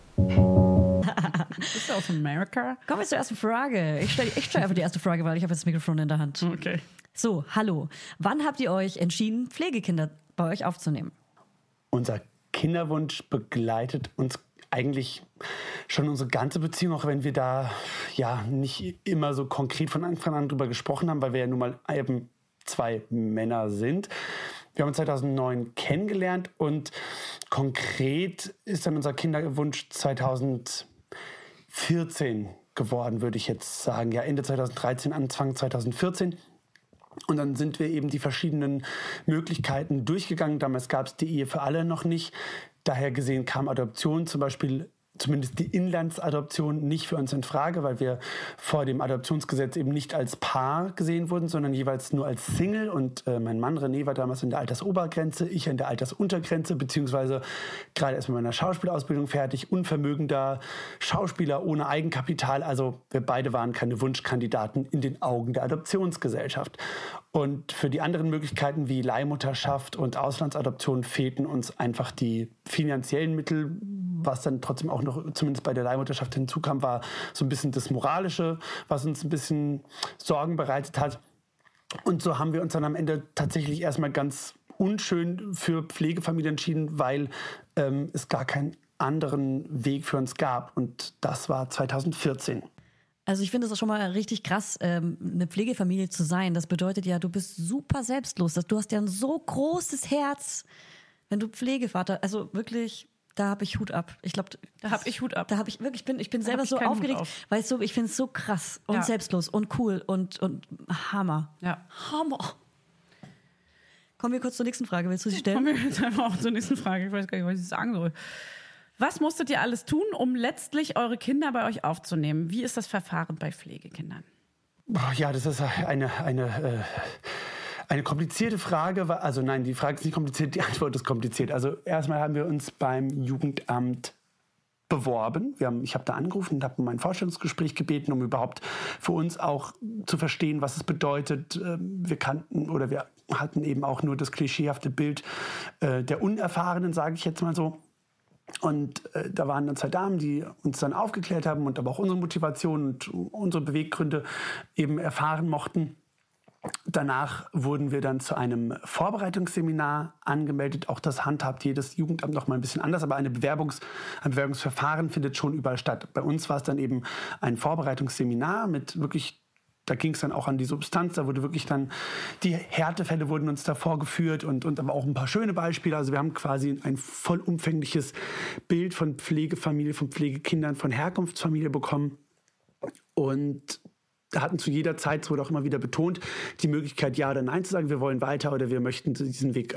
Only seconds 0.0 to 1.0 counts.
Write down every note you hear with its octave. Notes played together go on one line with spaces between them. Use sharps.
F#2
F#2
F#2
F#2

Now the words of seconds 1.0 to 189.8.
Bist du aus Amerika? Kommen wir zur ersten Frage. Ich stelle ich stell einfach die erste Frage, weil ich habe jetzt das Mikrofon in der Hand. Okay. So, hallo. Wann habt ihr euch entschieden, Pflegekinder bei euch aufzunehmen? Unser Kinderwunsch begleitet uns eigentlich schon unsere ganze Beziehung, auch wenn wir da ja nicht immer so konkret von Anfang an drüber gesprochen haben, weil wir ja nun mal eben zwei Männer sind. Wir haben uns 2009 kennengelernt und konkret ist dann unser Kinderwunsch 2014 geworden, würde ich jetzt sagen. Ja, Ende 2013, Anfang 2014. Und dann sind wir eben die verschiedenen Möglichkeiten durchgegangen. Damals gab es die Ehe für alle noch nicht. Daher gesehen kam Adoption zum Beispiel zumindest die Inlandsadoption nicht für uns in Frage, weil wir vor dem Adoptionsgesetz eben nicht als Paar gesehen wurden, sondern jeweils nur als Single. Und äh, mein Mann René war damals in der Altersobergrenze, ich in der Altersuntergrenze, beziehungsweise gerade erst mit meiner Schauspielausbildung fertig, unvermögender Schauspieler ohne Eigenkapital. Also wir beide waren keine Wunschkandidaten in den Augen der Adoptionsgesellschaft. Und für die anderen Möglichkeiten wie Leihmutterschaft und Auslandsadoption fehlten uns einfach die finanziellen Mittel. Was dann trotzdem auch noch zumindest bei der Leihmutterschaft hinzukam, war so ein bisschen das Moralische, was uns ein bisschen Sorgen bereitet hat. Und so haben wir uns dann am Ende tatsächlich erstmal ganz unschön für Pflegefamilien entschieden, weil ähm, es gar keinen anderen Weg für uns gab. Und das war 2014. Also ich finde es schon mal richtig krass, ähm, eine Pflegefamilie zu sein. Das bedeutet ja, du bist super selbstlos. Du hast ja ein so großes Herz, wenn du Pflegevater, also wirklich, da habe ich Hut ab. Ich glaube, Da hab ich Hut ab. Da habe ich wirklich, ich bin, ich bin Da selber ich so aufgeregt, auf. weil es so, ich finde es so krass und Ja. selbstlos und cool und und Hammer. Ja. Hammer. Kommen wir kurz zur nächsten Frage. Willst du sie stellen? Kommen wir jetzt einfach auch zur nächsten Frage. Ich weiß gar nicht, was ich sagen soll. Was musstet ihr alles tun, um letztlich eure Kinder bei euch aufzunehmen? Wie ist das Verfahren bei Pflegekindern? Ja, das ist eine, eine, äh, eine komplizierte Frage. Also nein, die Frage ist nicht kompliziert, die Antwort ist kompliziert. Also erstmal haben wir uns beim Jugendamt beworben. Wir haben, ich habe da angerufen und habe um ein Vorstellungsgespräch gebeten, um überhaupt für uns auch zu verstehen, was es bedeutet. Ähm, Wir kannten oder wir hatten eben auch nur das klischeehafte Bild äh, der Unerfahrenen, sage ich jetzt mal so. Und äh, da waren dann zwei Damen, die uns dann aufgeklärt haben und aber auch unsere Motivation und unsere Beweggründe eben erfahren mochten. Danach wurden wir dann zu einem Vorbereitungsseminar angemeldet. Auch das handhabt jedes Jugendamt noch mal ein bisschen anders, aber eine Bewerbungs-, ein Bewerbungsverfahren findet schon überall statt. Bei uns war es dann eben ein Vorbereitungsseminar mit wirklich da ging es dann auch an die Substanz, da wurde wirklich dann, die Härtefälle wurden uns da vorgeführt und, und aber auch ein paar schöne Beispiele. Also wir haben quasi ein vollumfängliches Bild von Pflegefamilie, von Pflegekindern, von Herkunftsfamilie bekommen. Und da hatten zu jeder Zeit, es wurde auch immer wieder betont, die Möglichkeit, ja oder nein zu sagen, wir wollen weiter oder wir möchten diesen Weg